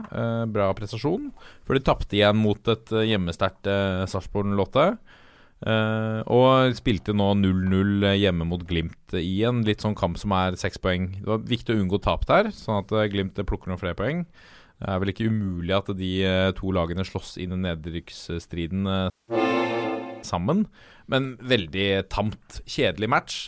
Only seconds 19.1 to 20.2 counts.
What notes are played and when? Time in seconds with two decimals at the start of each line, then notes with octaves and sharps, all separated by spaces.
19.30 A#2
19.34 A2 C4 F4 A4
19.50 A#2
19.67 A#2
19.83 A2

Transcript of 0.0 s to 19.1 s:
Uh, bra prestasjon. Før de tapte igjen mot et hjemmesterkt uh, Sarpsborg-Lotte. og spilte nå 0-0 hjemme mot Glimt i en litt sånn kamp som er seks poeng. Det var viktig å unngå tap der, sånn at Glimt plukker noen flere poeng. Det er vel ikke umulig at de eh, to lagene slåss inn i nedrykksstriden eh,